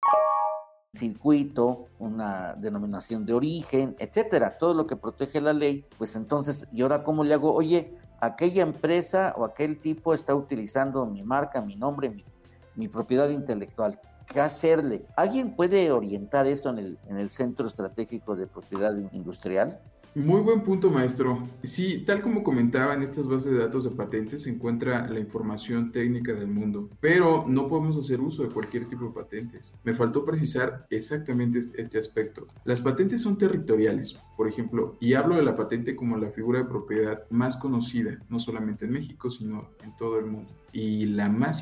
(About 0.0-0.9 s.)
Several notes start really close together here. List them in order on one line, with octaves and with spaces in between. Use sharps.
C#6 A#5 G#5 D6 D#5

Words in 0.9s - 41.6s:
circuito, una denominación de origen, etcétera, todo lo que protege la ley, pues entonces, ¿y ahora cómo le hago? Oye, aquella empresa o aquel tipo está utilizando mi marca, mi nombre, mi, mi propiedad intelectual. ¿Qué hacerle? ¿Alguien puede orientar eso en el, en el Centro Estratégico de Propiedad Industrial? Muy buen punto, maestro. Sí, tal como comentaba, en estas bases de datos de patentes se encuentra la información técnica del mundo, pero no podemos hacer uso de cualquier tipo de patentes. Me faltó precisar exactamente este aspecto. Las patentes son territoriales, por ejemplo, y hablo de la patente como la figura de propiedad más conocida, no solamente en México, sino en todo el mundo y la más